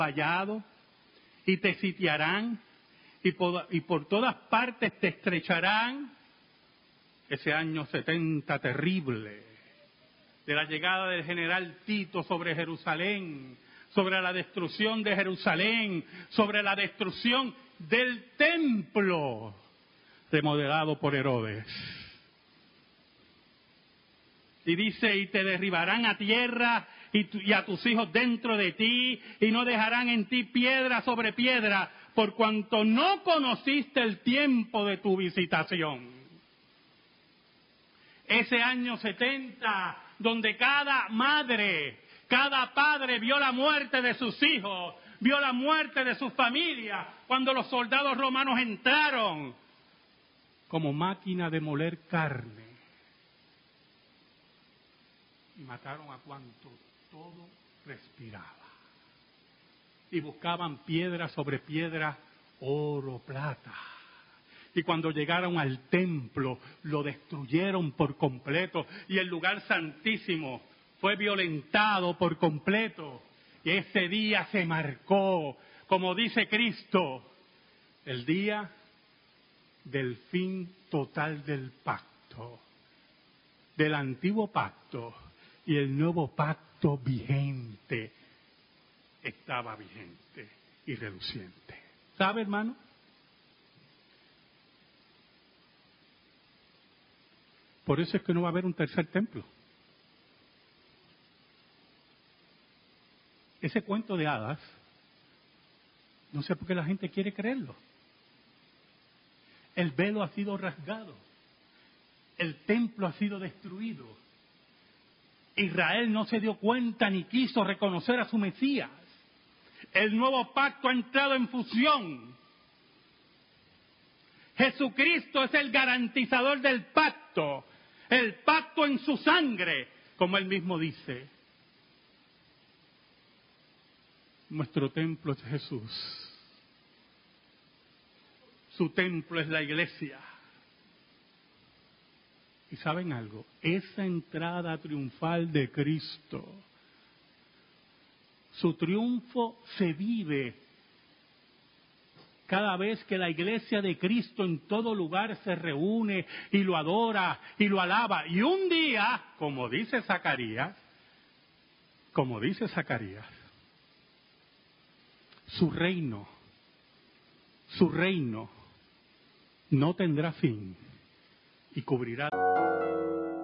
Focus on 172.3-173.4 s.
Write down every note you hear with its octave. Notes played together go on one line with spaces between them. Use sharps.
F#2 F#5
E3 F5
E5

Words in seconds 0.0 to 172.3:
vallado y te sitiarán y por, y por todas partes te estrecharán. Ese año 70 terrible de la llegada del general Tito sobre Jerusalén, sobre la destrucción de Jerusalén, sobre la destrucción del templo remodelado por Herodes y dice, y te derribarán a tierra y, a tus hijos dentro de ti, y no dejarán en ti piedra sobre piedra, por cuanto no conociste el tiempo de tu visitación. Ese año 70, donde cada madre, cada padre vio la muerte de sus hijos, vio la muerte de su familia, cuando los soldados romanos entraron como máquina de moler carne y mataron a cuanto todo respiraba. Y buscaban piedra sobre piedra, oro, plata. Y cuando llegaron al templo, lo destruyeron por completo. Y el lugar santísimo fue violentado por completo. Y ese día se marcó, como dice Cristo, el día del fin total del pacto, del antiguo pacto y el nuevo pacto vigente estaba vigente y reluciente. ¿Sabe, hermano? Por eso es que no va a haber un tercer templo. Ese cuento de hadas, no sé por qué la gente quiere creerlo. El velo ha sido rasgado. El templo ha sido destruido Israel no se dio cuenta ni quiso reconocer a su Mesías. El nuevo pacto ha entrado en fusión. Jesucristo es el garantizador del pacto, el pacto en su sangre, como él mismo dice. Nuestro templo es Jesús. su templo es la iglesia. Y saben algo, esa entrada triunfal de Cristo, su triunfo se vive cada vez que la iglesia de Cristo en todo lugar se reúne y lo adora y lo alaba. Y un día, como dice Zacarías, como dice Zacarías, su reino, su reino no tendrá fin y cubrirá